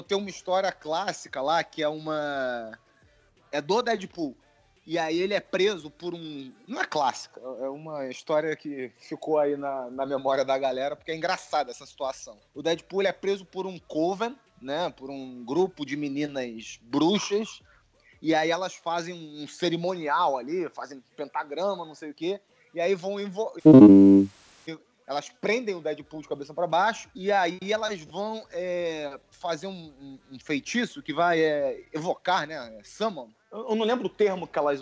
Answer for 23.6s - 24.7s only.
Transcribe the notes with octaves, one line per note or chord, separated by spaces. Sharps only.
D#3
C3
G#2
G2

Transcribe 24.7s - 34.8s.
elas prendem o Deadpool de cabeça para baixo e aí elas vão é, fazer um, um, um, feitiço que vai é, evocar, né? É, summon. Eu, eu, não lembro o termo que elas